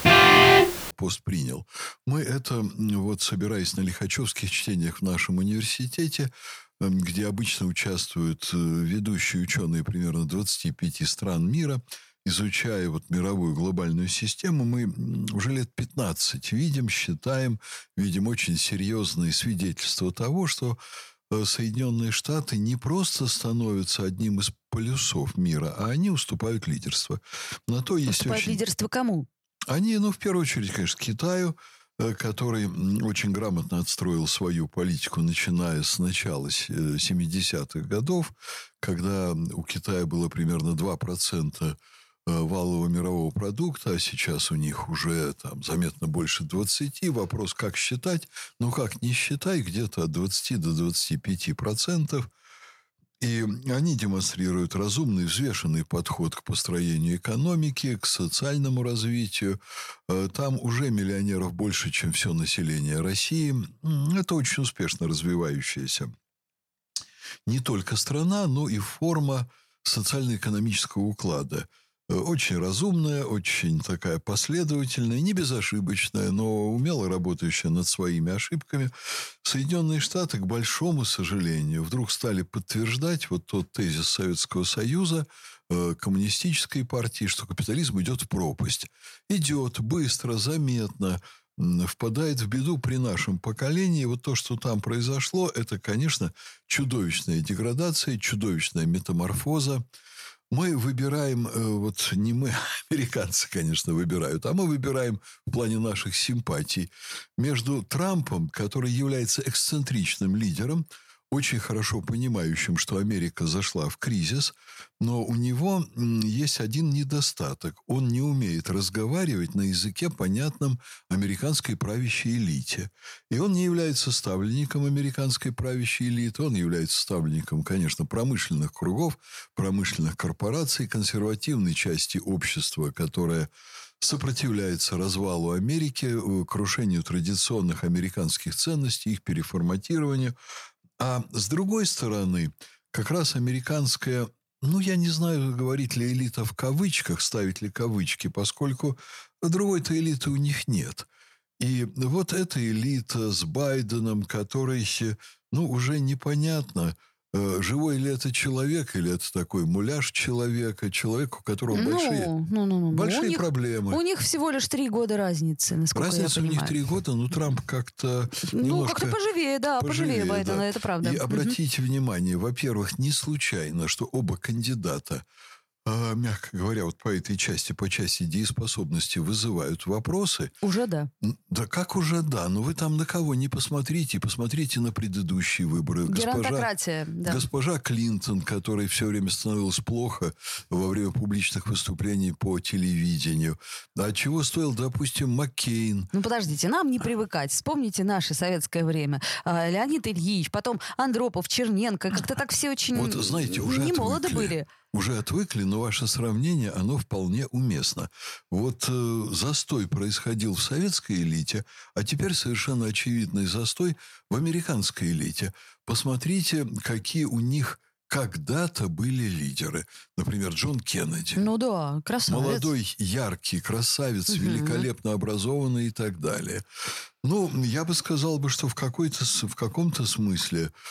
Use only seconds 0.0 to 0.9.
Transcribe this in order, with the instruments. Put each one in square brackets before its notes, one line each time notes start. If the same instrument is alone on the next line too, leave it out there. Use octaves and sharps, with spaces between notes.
[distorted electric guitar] F4 G4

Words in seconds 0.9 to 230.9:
пост принял. Мы это, вот собираясь на лихачевских чтениях в нашем университете, эм, где обычно участвуют э, ведущие ученые примерно 25 стран мира, изучая вот мировую глобальную систему, мы уже лет 15 видим, считаем, видим очень серьезные свидетельства того, что Э, Соединенные Штаты не просто становятся одним из полюсов мира, а они уступают лидерство. На то есть уступают очень... лидерство кому? Они, ну, в первую очередь, конечно, Китаю, э, который очень грамотно отстроил свою политику, начиная с начала 70-х э, годов, когда у Китая было примерно 2% Э, валового мирового продукта, а сейчас у них уже там заметно больше 20. Вопрос, как считать? Ну, как не считай, где-то от 20 до 25 процентов. И они демонстрируют разумный, взвешенный подход к построению экономики, к социальному развитию. Э, там уже миллионеров больше, чем все население России. Это очень успешно развивающаяся не только страна, но и форма социально-экономического уклада– очень разумная, очень такая последовательная, не безошибочная, но умело работающая над своими ошибками. Соединенные Штаты, к большому сожалению, вдруг стали подтверждать вот тот тезис Советского Союза, э, коммунистической партии, что капитализм идет в пропасть. Идет быстро, заметно, впадает в беду при нашем поколении. Вот то, что там произошло, это, конечно, чудовищная деградация, чудовищная метаморфоза. Мы выбираем, э, вот не мы, американцы, конечно, выбирают, а мы выбираем в плане наших симпатий между Трампом, который является эксцентричным лидером, очень хорошо понимающим, что Америка зашла в кризис, но у него есть один недостаток. Он не умеет разговаривать на языке, понятном американской правящей элите. И он не является ставленником американской правящей элиты, он является ставленником, конечно, промышленных кругов, промышленных корпораций, консервативной части общества, которая сопротивляется развалу Америки, э, крушению традиционных американских ценностей, их переформатированию. А с другой стороны, как раз американская, ну, я не знаю, говорить ли элита в кавычках, ставить ли кавычки, поскольку другой-то элиты у них нет. И вот эта элита с Байденом, который, ну, уже непонятно– живой ли это человек, или это такой муляж человека, человек, у которого ну, большие, ну, ну, ну, большие у них, проблемы. У них всего лишь три года разницы, насколько Разница я понимаю. у них три года, но Трамп как-то Ну, как-то поживее, да, поживее, поживее да. это правда. И обратите угу. внимание, во-первых, не случайно, что оба кандидата а, мягко говоря, вот по этой части, по части дееспособности вызывают вопросы. Уже да. Да как уже да? Но вы там на кого не посмотрите, посмотрите на предыдущие выборы. Госпожа, да. Госпожа Клинтон, которой все время становилось плохо во время публичных выступлений по телевидению. А чего стоил, допустим, Маккейн? Ну, подождите, нам не привыкать. Вспомните наше советское время. А, Леонид Ильич, потом Андропов, Черненко. Как-то так все очень вот, знаете, уже не молоды были уже отвыкли, но ваше сравнение, оно вполне уместно. Вот э, застой происходил в советской элите, а теперь совершенно очевидный застой в американской элите. Посмотрите, какие у них когда-то были лидеры. Например, Джон Кеннеди. Ну да, красавец. Молодой, яркий, красавец, угу. великолепно образованный и так далее. Ну, я бы сказал бы, что в, какой-то, в каком-то смысле